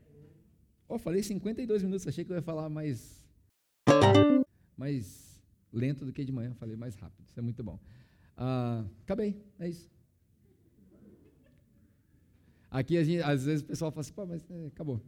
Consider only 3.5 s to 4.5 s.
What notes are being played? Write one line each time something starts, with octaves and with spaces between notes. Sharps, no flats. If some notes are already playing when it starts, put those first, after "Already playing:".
D3 C#5
C2 G#2 G3 G4 A#5
D4
C4